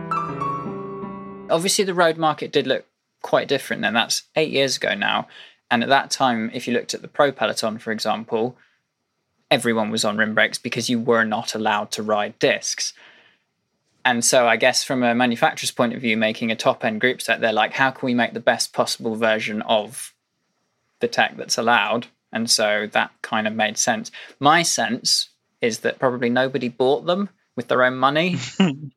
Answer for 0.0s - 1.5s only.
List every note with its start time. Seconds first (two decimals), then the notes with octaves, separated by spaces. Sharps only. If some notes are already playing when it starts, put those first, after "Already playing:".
Already playing: E3 G3
0.11 E6
0.16 D6
0.29 C#3
0.40 C#6
0.66 G3
1.02 G3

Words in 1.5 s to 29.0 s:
Obviously, the road market did look quite different then. That's eight years ago now. And at that time, if you looked at the pro peloton, for example, everyone was on rim brakes because you were not allowed to ride discs. And so I guess from a manufacturer's point of view, making a top end group set, they're like, how can we make the best possible version of the tech that's allowed? And so that kind of made sense. My sense is that probably nobody bought them with their own money.